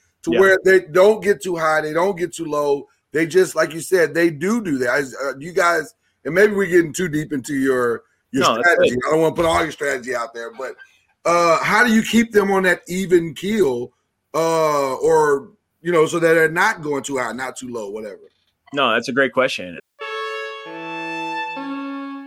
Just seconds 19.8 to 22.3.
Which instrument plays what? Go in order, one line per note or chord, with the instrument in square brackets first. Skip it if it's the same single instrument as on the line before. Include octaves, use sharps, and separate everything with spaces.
[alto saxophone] A4 [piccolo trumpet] C#5
[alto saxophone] E3 [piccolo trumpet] A5
[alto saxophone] C#4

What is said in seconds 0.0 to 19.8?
to Yeah. where they don't get too high, they don't get too low. They just like you said, they do do that. Uh, you guys, and maybe we're getting too deep into your your No, strategy. I don't want to put all your strategy out there, but uh, how do you keep them on that even keel, uh, or you know, so that they're not going too high, not too low, whatever. No, that's a great question.